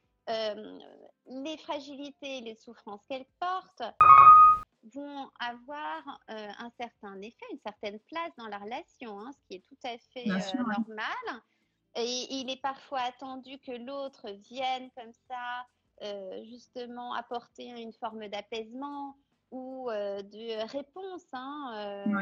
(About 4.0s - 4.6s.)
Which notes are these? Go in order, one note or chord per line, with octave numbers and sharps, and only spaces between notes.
D#6
C#6
D#6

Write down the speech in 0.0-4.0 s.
les fragilités, les souffrances qu'elle porte